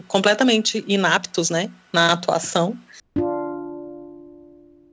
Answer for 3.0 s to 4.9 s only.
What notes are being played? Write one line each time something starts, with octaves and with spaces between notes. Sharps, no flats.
D4 F4